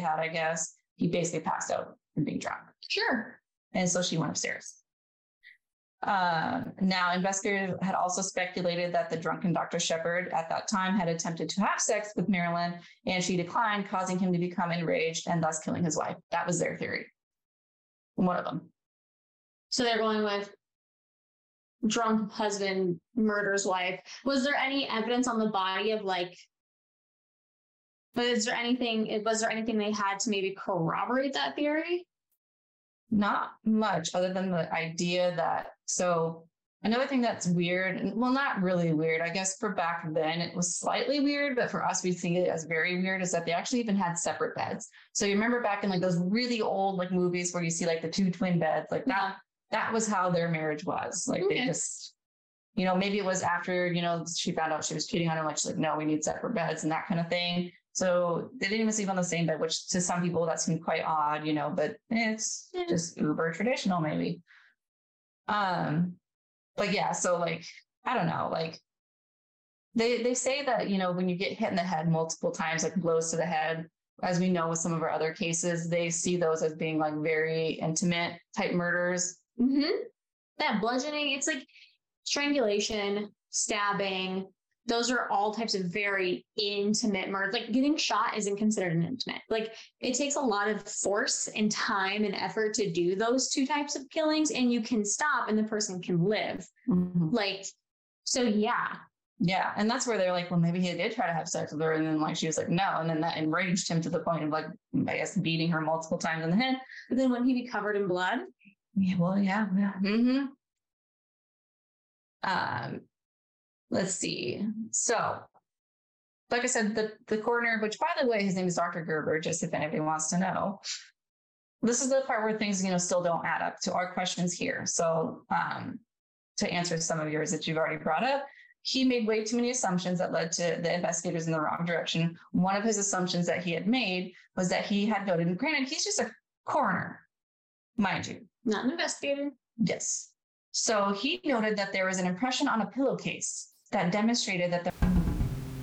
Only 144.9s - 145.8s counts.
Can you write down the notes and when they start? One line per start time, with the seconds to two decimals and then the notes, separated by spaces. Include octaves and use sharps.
145.02 F#3
145.16 E3
145.27 D3
145.40 C3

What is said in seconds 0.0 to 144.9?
had, I guess. He basically passed out from being drunk. Sure. And so she went upstairs. Um, now, investigators had also speculated that the drunken Dr. Sheppard at that time had attempted to have sex with Marilyn and she declined, causing him to become enraged and thus killing his wife. That was their theory. One of them. So they're going with drunk husband murders wife. Was there any evidence on the body of like is there anything was there anything they had to maybe corroborate that theory? Not much other than the idea that, so another thing that's weird, well, not really weird, I guess for back then it was slightly weird, but for us, we see it as very weird is that they actually even had separate beds. So you remember back in like those really old like movies where you see like the two twin beds, like that, that was how their marriage was. Like they just, you know, maybe it was after, you know, she found out she was cheating on him, like she's like, no, we need separate beds and that kind of thing. So they didn't even sleep on the same bed, which to some people that seemed quite odd, you know, but it's just uber traditional, maybe. Um, but yeah, so like, I don't know, like they they say that, you know, when you get hit in the head multiple times, like blows to the head, as we know with some of our other cases, they see those as being like very intimate type murders. Mm-hmm. That bludgeoning, it's like strangulation, stabbing. Those are all types of very intimate murders. Like getting shot isn't considered an intimate. Like it takes a lot of force and time and effort to do those two types of killings, and you can stop and the person can live. Like, so yeah. Yeah. And that's where they're like, well, maybe he did try to have sex with her. And then like she was like, no. And then that enraged him to the point of like, I guess beating her multiple times in the head. But then when he be covered in blood, Yeah, well, yeah, yeah. hmm Um, let's see. So, like I said, the the coroner, which by the way, his name is Dr. Gerber, just if anybody wants to know. This is the part where things, you know, still don't add up to our questions here. So, um, to answer some of yours that you've already brought up, he made way too many assumptions that led to the investigators in the wrong direction. One of his assumptions that he had made was that he had noted, and granted, he's just a coroner, mind you, not an investigator. Yes. So he noted that there was an impression on a pillowcase that demonstrated that the